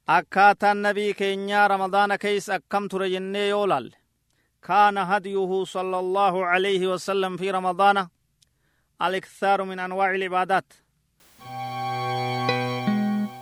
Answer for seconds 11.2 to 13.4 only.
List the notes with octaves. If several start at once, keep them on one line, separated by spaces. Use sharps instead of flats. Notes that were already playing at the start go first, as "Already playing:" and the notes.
B2 G5 C#6
B4
G#3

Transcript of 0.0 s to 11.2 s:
keenyaa ramadaana keeysa akkam ture jennee yoo laalle كان هديه صلى الله عليه وسلم في رمضان. الإكثار من أنواع العبادات.